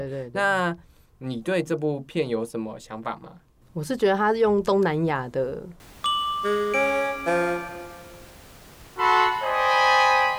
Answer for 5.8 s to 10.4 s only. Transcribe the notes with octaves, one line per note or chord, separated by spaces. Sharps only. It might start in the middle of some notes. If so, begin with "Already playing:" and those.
D6 F#7
G#3
C#4 D7
F3
F#4 A4 F#5 A5 B5 C6
C5 D5 D#5 G5 G#5 B5